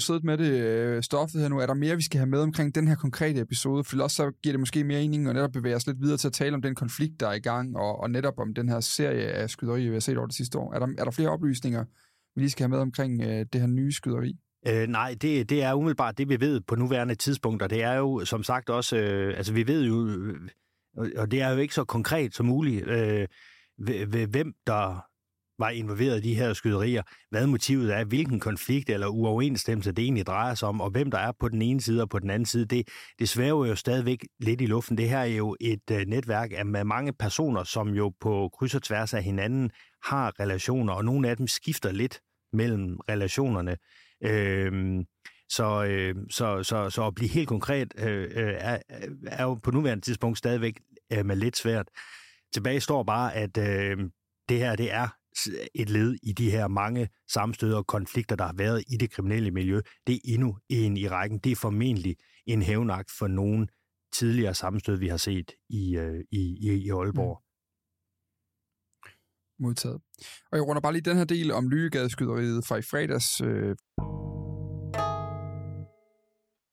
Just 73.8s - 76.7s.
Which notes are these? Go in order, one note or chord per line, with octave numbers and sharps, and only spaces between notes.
G1 D#3
A3 G#4